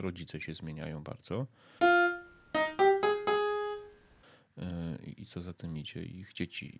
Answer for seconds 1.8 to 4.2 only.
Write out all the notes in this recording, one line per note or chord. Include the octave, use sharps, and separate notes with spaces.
F4
D#4
G4
G#4
G#4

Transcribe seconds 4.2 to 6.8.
e, i co za tym idzie, ich dzieci